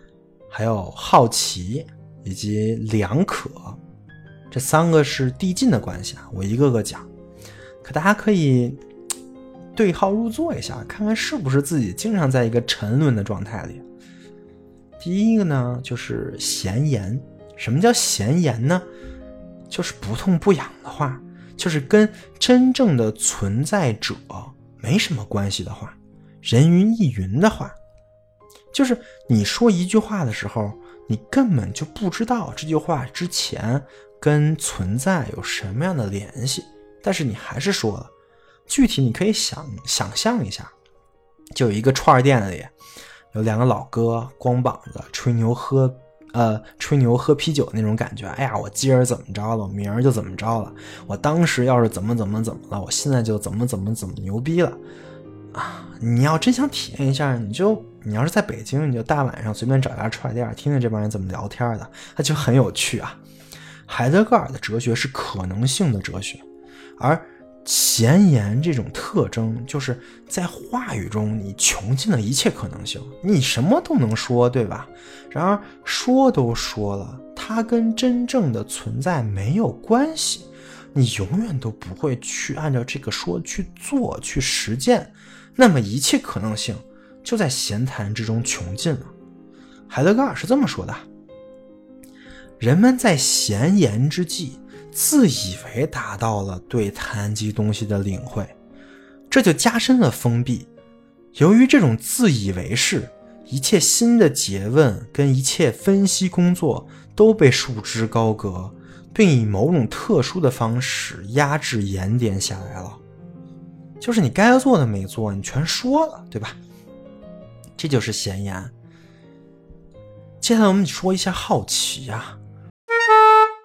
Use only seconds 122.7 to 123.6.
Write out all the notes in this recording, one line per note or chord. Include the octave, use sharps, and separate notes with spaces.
A#4
A#5
A4